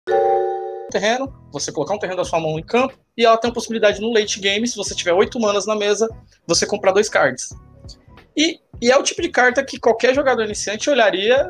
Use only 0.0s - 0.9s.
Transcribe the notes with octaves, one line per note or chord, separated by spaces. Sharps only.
F#4 A4 A#4 C#5 G5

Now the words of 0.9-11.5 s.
terreno, você colocar um terreno da sua mão em campo, e ela tem a possibilidade no late game, se você tiver 8 manas na mesa, você comprar dois cards. E, e é o tipo de carta que qualquer jogador iniciante olharia